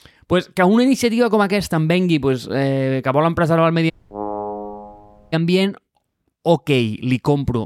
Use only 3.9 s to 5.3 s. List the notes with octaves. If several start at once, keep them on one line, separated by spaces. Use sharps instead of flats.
G#2